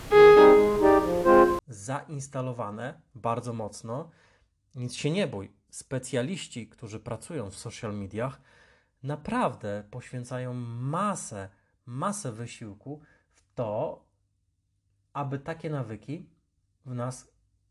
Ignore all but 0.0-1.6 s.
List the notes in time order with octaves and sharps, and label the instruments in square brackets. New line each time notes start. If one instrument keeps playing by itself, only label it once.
[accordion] D#3 [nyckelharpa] G#4
[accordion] G3 C4 D#4
G#3
D#4 G4 D5
F3
G#3 C4 F4 C5